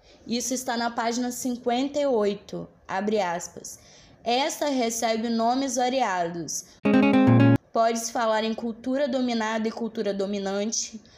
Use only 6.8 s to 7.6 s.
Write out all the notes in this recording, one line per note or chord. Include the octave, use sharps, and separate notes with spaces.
G#3 C#4
C4
C#4
C4
A#2
C#4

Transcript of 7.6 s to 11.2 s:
Pode-se falar em cultura dominada e cultura dominante,